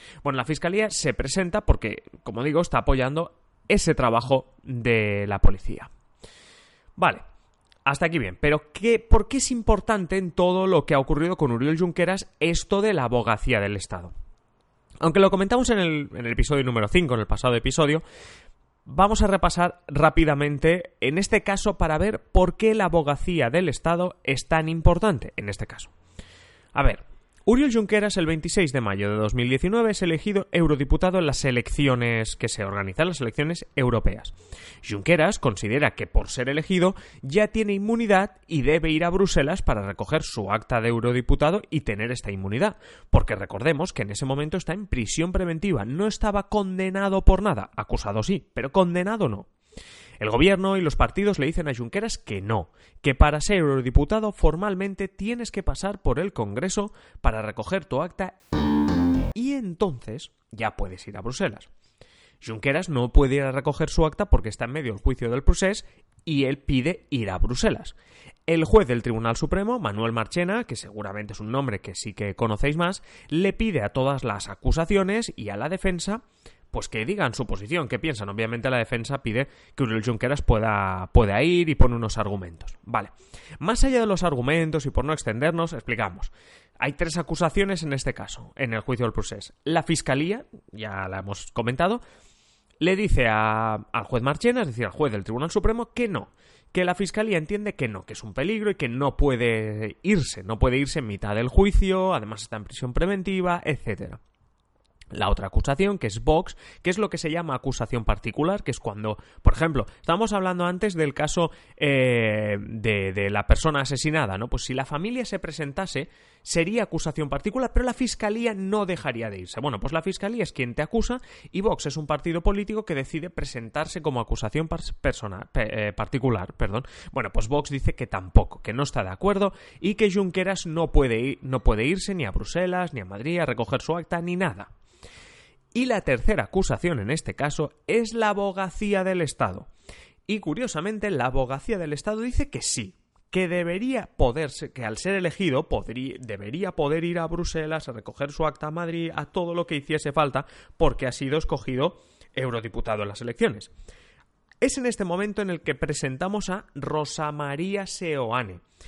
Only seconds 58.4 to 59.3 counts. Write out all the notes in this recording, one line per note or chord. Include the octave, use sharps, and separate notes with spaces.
D2
F2
F1